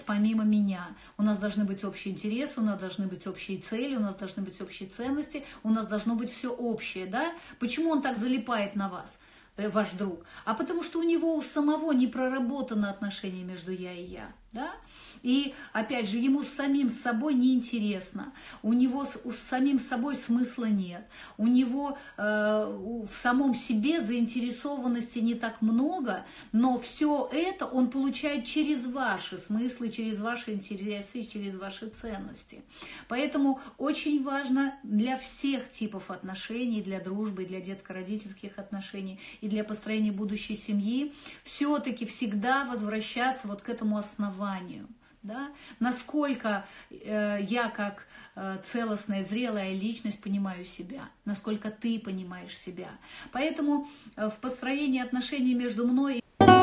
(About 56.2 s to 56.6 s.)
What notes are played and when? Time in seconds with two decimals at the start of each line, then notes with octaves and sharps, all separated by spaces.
56.41 G4
56.48 F#4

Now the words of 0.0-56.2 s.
помимо меня меня. У нас должны быть общие интересы, у нас должны быть общие цели, у нас должны быть общие ценности, у нас должно быть все общее, да? Почему он так залипает на вас? Э, ваш друг, а потому что у него у самого не проработано отношение между я и я. Да? И опять же, ему самим собой неинтересно, у него с, с самим собой смысла нет, у него э, в самом себе заинтересованности не так много, но все это он получает через ваши смыслы, через ваши интересы, через ваши ценности. Поэтому очень важно для всех типов отношений, для дружбы, для детско-родительских отношений и для построения будущей семьи все-таки всегда возвращаться вот к этому основанию основанию. Да? Насколько э, я как э, целостная, зрелая личность понимаю себя, насколько ты понимаешь себя. Поэтому э, в построении отношений между мной